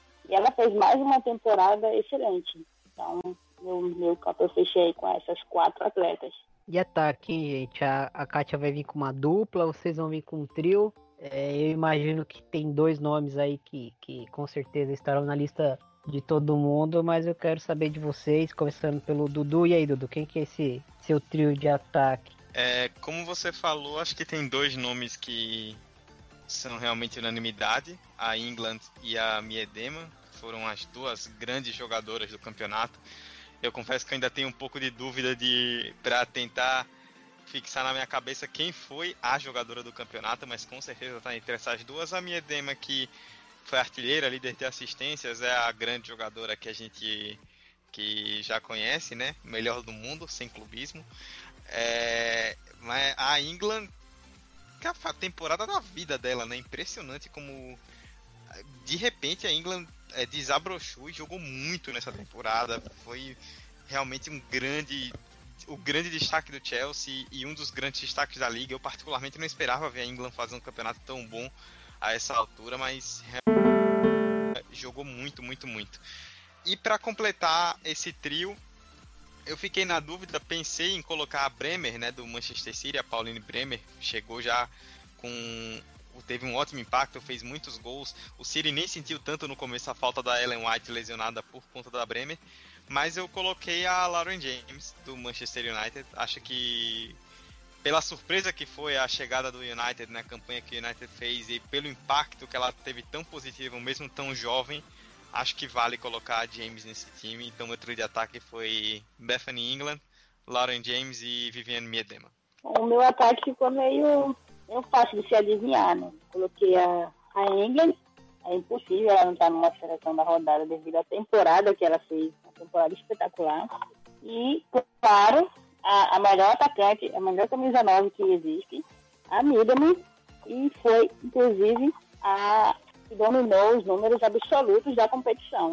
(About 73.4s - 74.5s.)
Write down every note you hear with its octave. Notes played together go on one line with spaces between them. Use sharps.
A3
G3
A3
A3